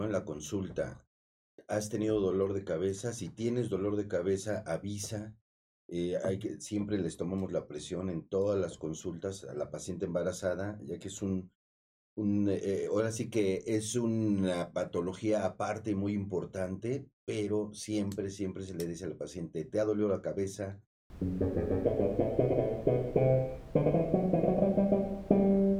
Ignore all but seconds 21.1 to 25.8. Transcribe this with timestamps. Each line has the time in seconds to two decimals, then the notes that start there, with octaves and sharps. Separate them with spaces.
21.21 F#2
21.41 F#2
21.56 E2
21.70 F#2
21.85 A2
21.99 G2
22.19 A2
22.39 B2
22.50 B2
22.57 A2
22.87 B2
23.16 C3
23.75 D3
23.86 D3
23.94 E3
24.14 F#3
24.33 E3
24.43 E3
24.48 F#3
24.58 F#3
24.62 G3
24.77 G3
24.92 G3
25.30 G3